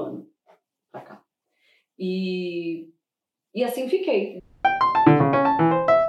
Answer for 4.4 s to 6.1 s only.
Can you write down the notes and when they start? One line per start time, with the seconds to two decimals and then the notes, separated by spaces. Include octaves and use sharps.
4.65 G5
4.81 C6
4.95 A5
5.06 D3
5.20 C#3
5.33 C#4
5.45 A5
5.59 E3
5.71 C5
5.88 E5